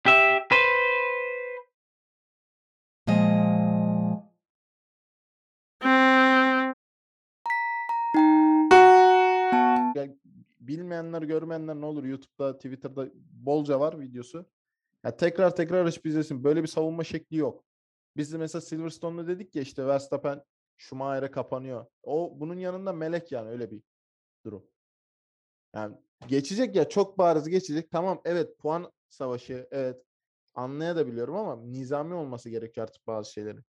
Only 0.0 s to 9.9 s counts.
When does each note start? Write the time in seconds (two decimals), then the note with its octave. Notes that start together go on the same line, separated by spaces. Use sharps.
0.06 G4 E5
0.52 B4 C5
3.07 A#2 F3 G#3 D#5
5.83 C4
7.46 A#5 B6
7.89 A#5
8.14 D#4 G5 A#5
8.71 F#4 A#5
9.52 B3 A5